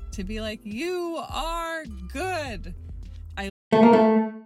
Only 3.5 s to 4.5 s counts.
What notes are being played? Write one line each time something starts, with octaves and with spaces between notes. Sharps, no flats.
A3
A#3
A3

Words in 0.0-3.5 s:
to be like you are good. I